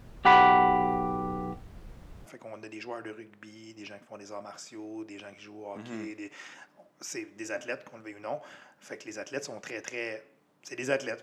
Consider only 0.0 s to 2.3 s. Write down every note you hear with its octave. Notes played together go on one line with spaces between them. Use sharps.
B1 G4 F#5 B5